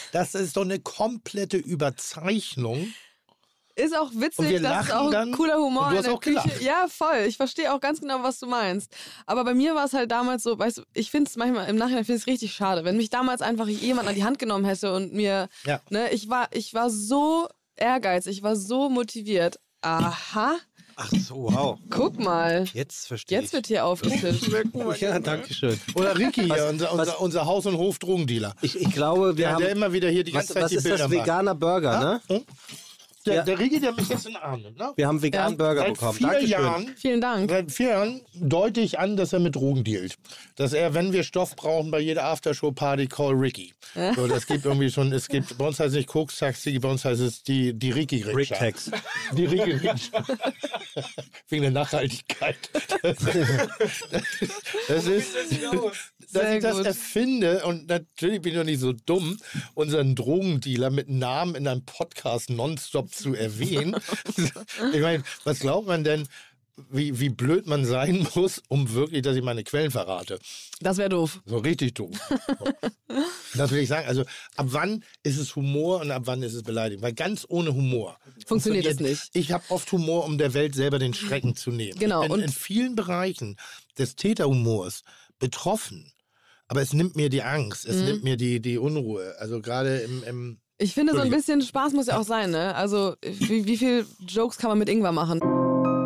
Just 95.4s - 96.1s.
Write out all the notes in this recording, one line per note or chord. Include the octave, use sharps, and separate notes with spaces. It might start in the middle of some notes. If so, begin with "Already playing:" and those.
C3 F3 C4 D#4 C6
D#6